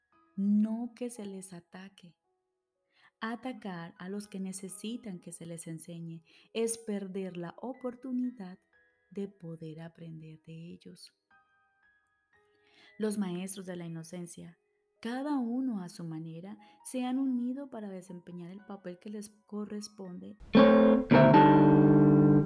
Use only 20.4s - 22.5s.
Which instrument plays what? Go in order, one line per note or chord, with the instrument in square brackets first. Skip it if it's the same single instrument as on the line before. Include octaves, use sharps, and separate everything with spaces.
[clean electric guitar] A3 C4 C#5
D2 B2 D#3 A#4 C5 E5
D3 G3 D#4 A5